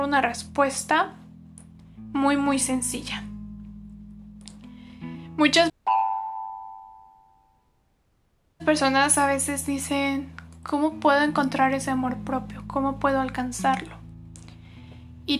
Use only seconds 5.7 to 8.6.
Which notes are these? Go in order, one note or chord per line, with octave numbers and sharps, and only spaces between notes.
G5 A5 B5